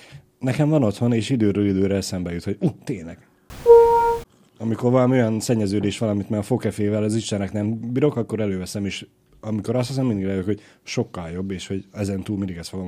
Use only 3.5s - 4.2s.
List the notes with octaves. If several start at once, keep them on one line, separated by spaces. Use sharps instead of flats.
A#4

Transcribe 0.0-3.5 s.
Nekem van otthon, és időről időre eszembe jut, hogy uh, tényleg.